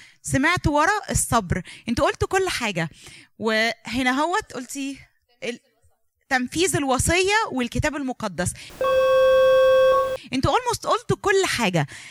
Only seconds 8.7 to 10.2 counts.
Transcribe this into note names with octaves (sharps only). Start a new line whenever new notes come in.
C5 C#6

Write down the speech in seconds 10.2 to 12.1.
أنتوا اولموست قلتوا كل حاجة.